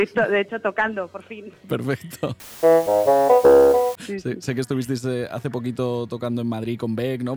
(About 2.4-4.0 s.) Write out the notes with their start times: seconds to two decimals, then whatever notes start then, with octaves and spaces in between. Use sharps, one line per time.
2.63 E3
2.87 G#2
3.07 C#3
3.29 B3
3.44 C#2
3.73 B3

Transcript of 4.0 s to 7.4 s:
Sí, sé, que estuvisteis eh, hace poquito tocando en Madrid con Beck, ¿no?